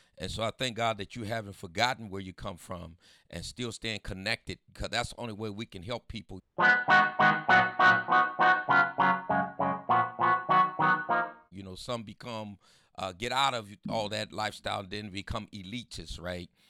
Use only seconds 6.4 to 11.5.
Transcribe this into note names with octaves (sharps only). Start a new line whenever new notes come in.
F3 G#3 B3
D#3 G#3 B3 D#4 F#4
D#3 G#3 B3 D#4 F#4
A#2 F#3 B3 D#4 F#4
A#2 F#3 B3 D#4 F#4
F3 B3 D#4 F#4
F3 B3 D#4 F#4
C#3 F#3 B3 F4
C#3 F#3 B3 F4
F#2 C#3 G#3
F#2 C#3 G#3
A#2 F3 B3 F#4
A#2 F3 B3 F#4
D#3 F#3 B3 F#4
D#3 F#3 B3 F#4
F3 A#3 D#4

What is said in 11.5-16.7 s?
You know, some become uh, get out of all that lifestyle then become elitists, right?